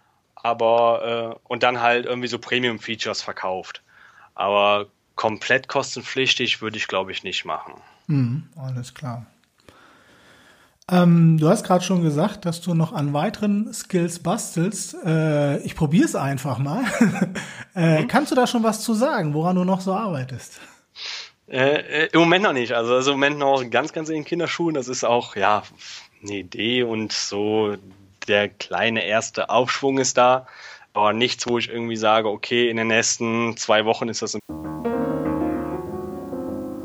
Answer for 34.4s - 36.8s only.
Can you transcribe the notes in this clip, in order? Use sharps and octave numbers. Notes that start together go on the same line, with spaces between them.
D#2
D#2
D#3
A#3
D#3 C4
C#4
D#2 D#4
D#2
D#3 F4
D#3
F3 F#4
G#1
F#4
G#1
C#4
G#2
C#4
F3 C4
G#1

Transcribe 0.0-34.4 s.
aber äh, und dann halt irgendwie so Premium-Features verkauft. Aber komplett kostenpflichtig würde ich, glaube ich, nicht machen. Mhm, alles klar. Ähm, du hast gerade schon gesagt, dass du noch an weiteren Skills bastelst. Äh, ich probiere es einfach mal. äh, mhm. Kannst du da schon was zu sagen, woran du noch so arbeitest? Äh, äh, Im Moment noch nicht. Also, also im Moment noch ganz, ganz in Kinderschuhen. Das ist auch, ja, eine Idee und so der kleine erste Aufschwung ist da. Aber nichts, wo ich irgendwie sage, okay, in den nächsten zwei Wochen ist das im